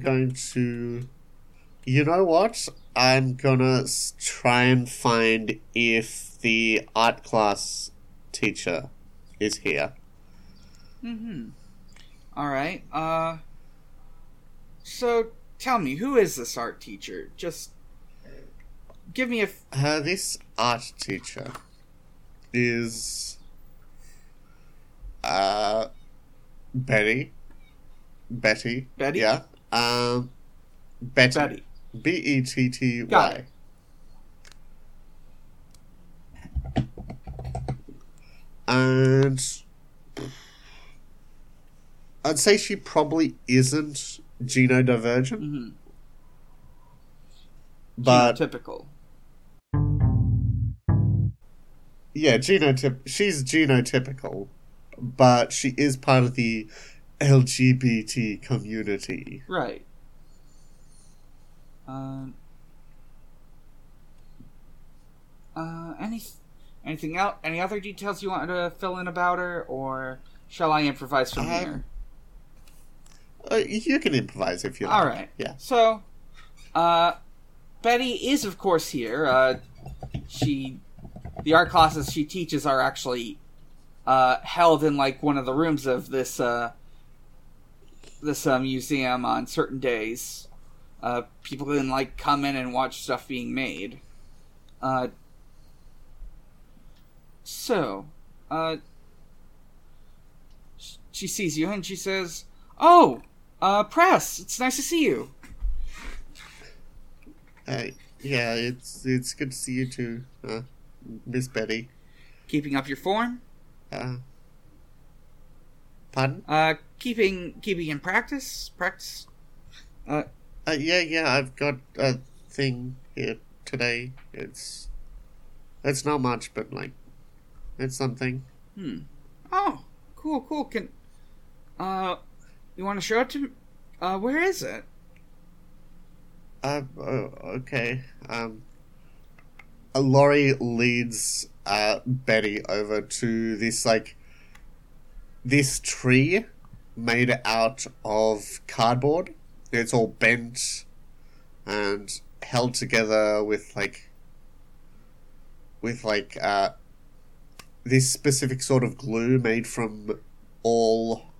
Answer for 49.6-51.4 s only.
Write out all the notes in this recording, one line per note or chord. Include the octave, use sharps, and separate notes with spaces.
G#1 D3
A#1 F#2 A2 C3
B1 G#2 C#3 E3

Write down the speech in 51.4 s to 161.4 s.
yeah, genotyp. She's genotypical, but she is part of the LGBT community. Right. Um. Uh, any anything else? Any other details you want to fill in about her, or shall I improvise from Um, here? Uh, you can improvise if you like. All right. Yeah. So, uh, Betty is of course here. Uh, she, the art classes she teaches are actually uh, held in like one of the rooms of this uh, this uh, museum on certain days. Uh, people can like come in and watch stuff being made. Uh, so, uh, she sees you and she says, "Oh, uh, press, it's nice to see you." Uh, yeah, it's it's good to see you too, uh, Miss Betty. Keeping up your form? Uh, pardon? Uh, keeping keeping in practice? Practice? Uh, yeah, yeah, I've got a thing here today. It's it's not much, but like, it's something. Hmm. Oh, cool, cool. Can uh, you want to show it to me? Uh, where is it? Uh, oh, okay. Um, uh, Laurie leads uh Betty over to this like this tree made out of cardboard. It's all bent and held together with like with like uh this specific sort of glue made from all